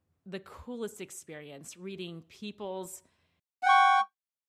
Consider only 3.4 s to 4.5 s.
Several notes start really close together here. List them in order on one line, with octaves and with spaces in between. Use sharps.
F#5 G5 C#6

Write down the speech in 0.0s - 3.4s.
the coolest experience reading people's